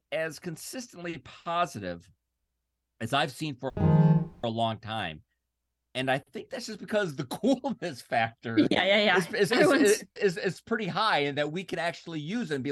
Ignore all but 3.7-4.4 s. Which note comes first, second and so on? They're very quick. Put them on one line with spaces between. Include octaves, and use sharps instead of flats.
G#3 D#3 F3